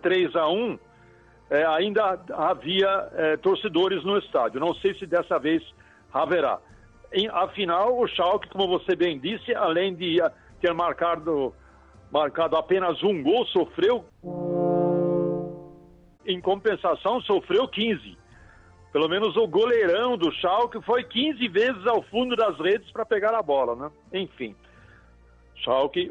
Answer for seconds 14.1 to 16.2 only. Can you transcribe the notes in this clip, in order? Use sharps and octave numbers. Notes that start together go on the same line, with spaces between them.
D3 F3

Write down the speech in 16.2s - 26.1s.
em compensação, sofreu 15. Pelo menos o goleirão do Schalke foi 15 vezes ao fundo das redes para pegar a bola, né? Enfim. Schalke,